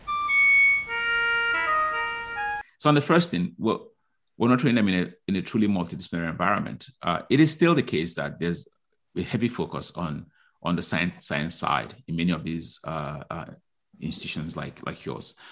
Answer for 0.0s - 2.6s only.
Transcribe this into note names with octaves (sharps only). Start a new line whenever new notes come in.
D6
C#6
A#4
E4
D#5
A#4
G#5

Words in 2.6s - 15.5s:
So, on the first thing, we're, we're not training them in a, in a truly multidisciplinary environment. Uh, it is still the case that there's a heavy focus on on the science science side in many of these uh, uh, institutions like like yours.